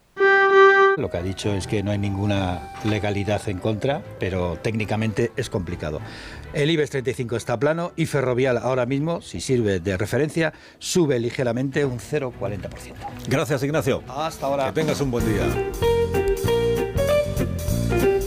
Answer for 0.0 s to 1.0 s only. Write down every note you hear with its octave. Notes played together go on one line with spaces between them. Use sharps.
G4
G4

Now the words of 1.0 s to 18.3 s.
Lo que ha dicho es que no hay ninguna legalidad en contra, pero técnicamente es complicado. El IBEX 35 está plano y Ferrovial ahora mismo, si sirve de referencia, sube ligeramente un 0,40%. Gracias, Ignacio. Hasta ahora. Que tengas un buen día.